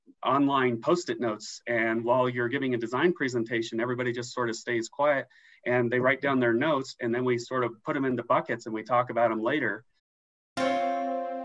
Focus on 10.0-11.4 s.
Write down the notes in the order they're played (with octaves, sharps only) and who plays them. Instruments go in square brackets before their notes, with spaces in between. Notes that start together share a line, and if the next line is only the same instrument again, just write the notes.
[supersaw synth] C4 [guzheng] F4 C#5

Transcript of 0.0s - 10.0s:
online post-it notes and while you're giving a design presentation everybody just sort of stays quiet and they write down their notes and then we sort of put them into buckets and we talk about them later.